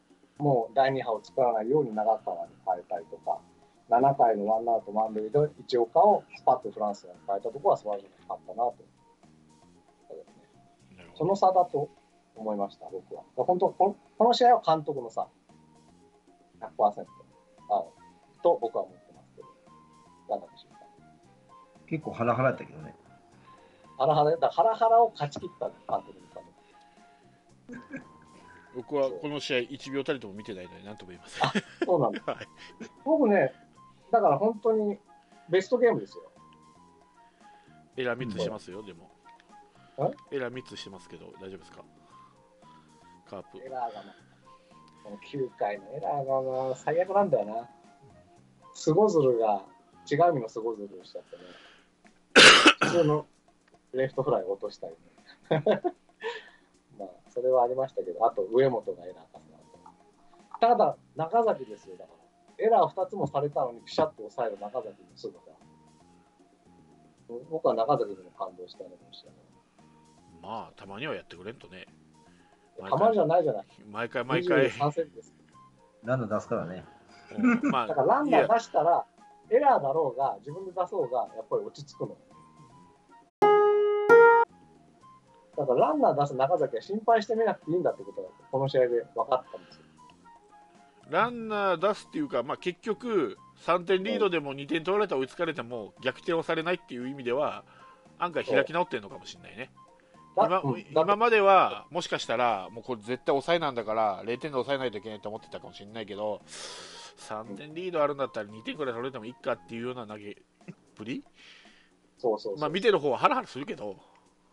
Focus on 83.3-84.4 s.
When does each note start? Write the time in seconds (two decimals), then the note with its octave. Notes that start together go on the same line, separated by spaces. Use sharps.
83.42 G#4
84.09 A#4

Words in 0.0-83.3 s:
もう第2波を作らないように長川に変えたりとか、7回のワンアウト満塁で一岡をスパッとフランスが変えたところは素晴らしかったなと。その差だと思いました、僕は。本当この、この試合は監督の差。100%。あと僕は思ってますけど。いかがでしょうか。結構ハラハラやったけどね。ハラハラ、だハラハラを勝ち切った監督の差で 僕はこの試合1秒たりとも見てないので何とも言いませんそうなんだ。はい僕ね、だから本当にベストゲームですよ。エラー3つしてますよ、でも え？エラー3つしてますけど大丈夫ですか？カープエラーがな。この9回のエラーがな、最悪なんだよな。スゴズルが、違う意味のスゴズルをしちゃってね。普通のレフトフライを落としたりね。まあ、それはありましたけど、あと上本がエラーかなと。ただ、中崎ですよ、だから。エラー2つもされたのに、ピシャッと抑える中崎の姿。僕は中崎にも感動したのかもしれない。まあたまにはやってくれんとねたまにじゃないじゃない。毎回毎回、23センチです。ランナー出すからね。うんま だからランナー出したら、エラーだろうが、自分で出そうが、やっぱり落ち着くの。